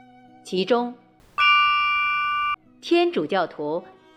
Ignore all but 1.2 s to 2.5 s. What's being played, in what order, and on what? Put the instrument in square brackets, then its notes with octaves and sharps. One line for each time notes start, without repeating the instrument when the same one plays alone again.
[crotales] D6 F#6 D7 F7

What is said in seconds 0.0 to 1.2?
其中